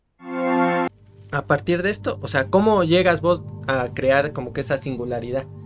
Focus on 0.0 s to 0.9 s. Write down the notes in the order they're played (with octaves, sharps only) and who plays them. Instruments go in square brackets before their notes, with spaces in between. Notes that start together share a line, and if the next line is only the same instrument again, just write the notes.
[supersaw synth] F3 C4 F5 A5 C#6 C7